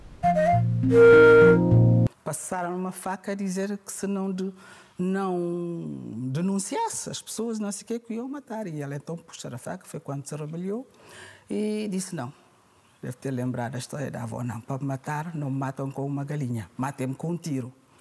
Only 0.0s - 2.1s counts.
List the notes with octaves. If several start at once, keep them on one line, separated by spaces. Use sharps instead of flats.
F3 F5
D#5
F5
A#2
C4
A#4
D#4
F3
A#2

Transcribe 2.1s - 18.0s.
passaram uma faca a dizer que se não, de, não denunciasse as pessoas, não sei o que, que iam matar. E ela então puxou a faca, foi quando se rebeliou, e disse não. Deve ter lembrado a história da avó, não, para me matar, não me matam com uma galinha, matem-me com um tiro.